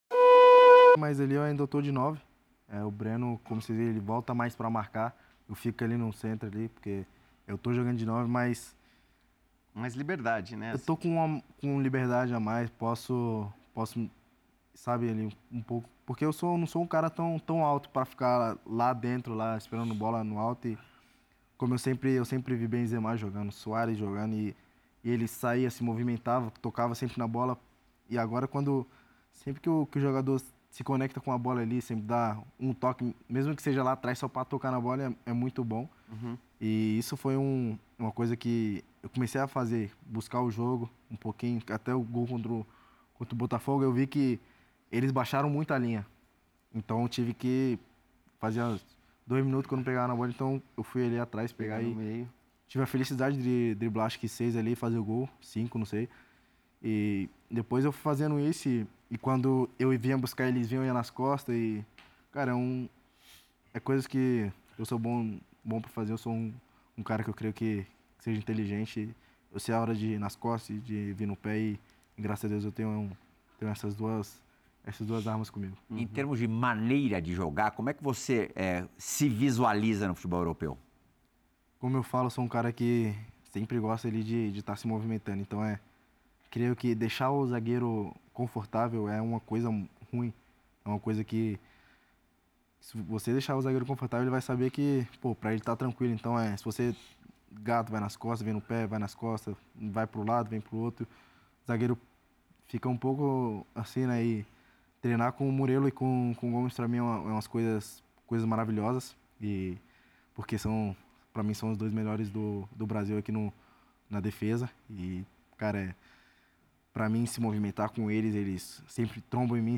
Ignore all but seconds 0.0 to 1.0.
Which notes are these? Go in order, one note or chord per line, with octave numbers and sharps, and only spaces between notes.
B4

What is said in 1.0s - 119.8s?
mas ali eu ainda tô de nove. É, o Breno, como vocês veem, ele volta mais para marcar. Eu fico ali no centro ali, porque eu tô jogando de nove, mas Mais liberdade, né? eu tô com, uma, com liberdade a mais, posso, posso, sabe, ali um pouco, porque eu sou, não sou um cara tão, tão alto para ficar lá dentro, lá esperando bola no alto e como eu sempre, eu sempre vi Benzema jogando, Soares jogando e, e ele saía, se movimentava, tocava sempre na bola e agora quando sempre que o, que o jogador se conecta com a bola ali, sempre dá um toque, mesmo que seja lá atrás só para tocar na bola, é, é muito bom. E isso foi um- uma coisa que eu comecei a fazer, buscar o jogo um pouquinho, até o gol contra o, contra o Botafogo, eu vi que eles baixaram muito a linha. Então eu tive que fazer dois minutos que eu não pegava na bola, então eu fui ali atrás pegar e meio. tive a felicidade de driblar acho que seis ali, fazer o gol, cinco, não sei. E depois eu fui fazendo isso e, e quando eu vinha buscar eles vinham ia nas costas e cara, é um é coisas que eu sou bom bom para fazer, eu sou um, um cara que eu creio que, que seja inteligente. Eu sei a hora de ir nas costas, e de vir no pé e, graças a Deus eu tenho um- tenho essas duas essas duas armas comigo. Em termos de maneira de jogar, como é que você é, se visualiza no futebol europeu? Como eu falo, eu sou um cara que sempre gosta ali de estar se movimentando. Então é. Creio que deixar o zagueiro confortável é uma coisa ruim. É uma coisa que. se você deixar o zagueiro confortável, ele vai saber que, pô, pra ele tá tranquilo. Então é, se você gato vai nas costas, vem no pé, vai nas costas, vai pro lado, vem pro outro. O zagueiro fica um pouco assim, né? E treinar com o Murilo e com, com o Gomes pra mim é, uma, é umas coisas, coisas maravilhosas. E porque são, pra mim, são os dois melhores do, do Brasil aqui no, na defesa. E, cara, é, pra mim se movimentar com eles, eles sempre trombam em mim,